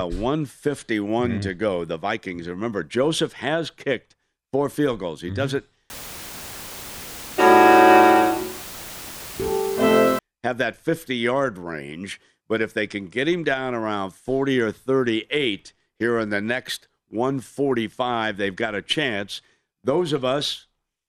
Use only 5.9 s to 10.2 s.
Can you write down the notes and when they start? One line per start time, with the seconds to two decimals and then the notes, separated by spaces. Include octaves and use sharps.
7.39 A2 G3 C#4 D#4 F#4
9.40 G4 A4
9.78 F2 C3 F3 A3 C5 E5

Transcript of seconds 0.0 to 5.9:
uh, 151 to go. The Vikings. Remember, Joseph has kicked four field goals. He doesn't